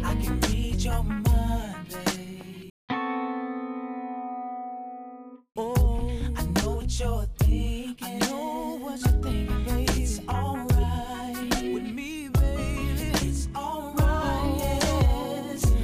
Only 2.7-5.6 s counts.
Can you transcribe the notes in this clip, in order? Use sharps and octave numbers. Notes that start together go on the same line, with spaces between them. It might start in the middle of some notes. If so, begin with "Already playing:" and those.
B3 C4 A4 A5 C#6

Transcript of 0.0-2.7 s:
I can read your mind, babe.